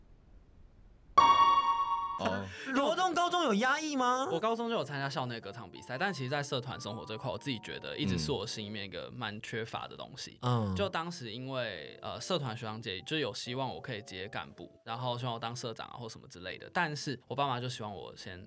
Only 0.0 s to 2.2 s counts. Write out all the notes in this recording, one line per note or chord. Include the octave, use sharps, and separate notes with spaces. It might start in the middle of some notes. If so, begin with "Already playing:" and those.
A#5 B5 C#6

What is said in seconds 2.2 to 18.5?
哦，罗东高中有压抑吗？我高中就有参加校内歌唱比赛，但其实，在社团生活这块，我自己觉得一直是我心里面一个蛮缺乏的东西。嗯，就当时因为呃社团学长姐就有希望我可以接干部，然后希望我当社长啊或什么之类的，但是我爸妈就希望我先。